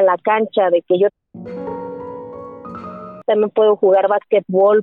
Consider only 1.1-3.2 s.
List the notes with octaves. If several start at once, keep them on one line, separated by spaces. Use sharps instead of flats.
A#2 F#3
B4
C#4 C#5
A#4 A#5
B4 B5
C#5 C#6
A#2 F#3 D#6
E6
D#5 D#6